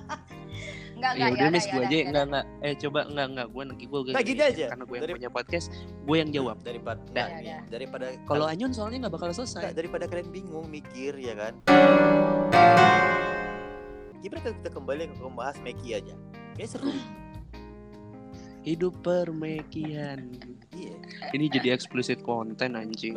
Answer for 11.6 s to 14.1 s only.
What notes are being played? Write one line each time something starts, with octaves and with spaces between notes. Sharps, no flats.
E3 F#3 G3 C#4 D4
A#2 F3 F#3 G4 F5
G#3 F#4 C5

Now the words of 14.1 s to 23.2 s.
Gimana kalau kita kembali ke membahas Meki aja? Kayak seru. Hidup permekian. Iya. Ini jadi explicit konten anjing.